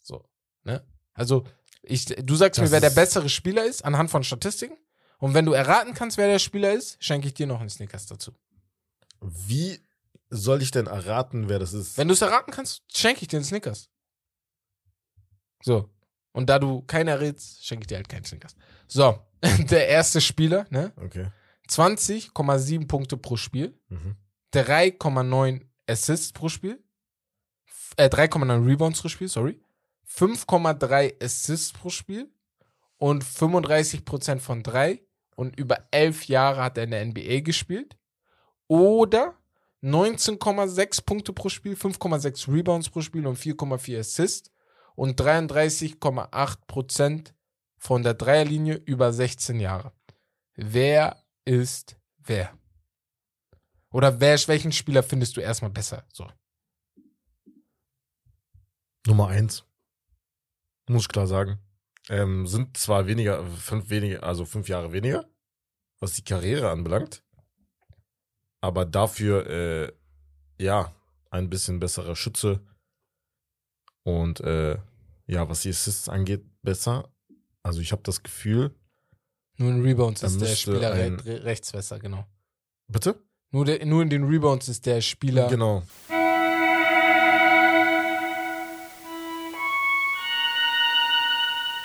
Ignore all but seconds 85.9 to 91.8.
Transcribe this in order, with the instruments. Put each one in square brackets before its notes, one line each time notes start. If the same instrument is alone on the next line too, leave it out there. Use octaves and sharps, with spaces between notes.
[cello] E4 F#5
[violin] E4
C#6
A#5 F#6